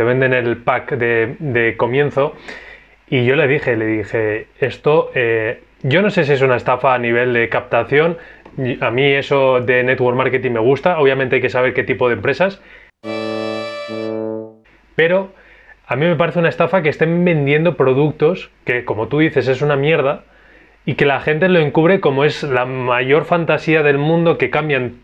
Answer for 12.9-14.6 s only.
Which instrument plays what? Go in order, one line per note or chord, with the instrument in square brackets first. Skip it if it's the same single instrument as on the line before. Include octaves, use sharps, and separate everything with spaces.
[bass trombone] A2 [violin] D5 E5
[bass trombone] A2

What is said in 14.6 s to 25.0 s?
Pero a mí me parece una estafa que estén vendiendo productos que, como tú dices, es una mierda. Y que la gente lo encubre como es la mayor fantasía del mundo, que cambian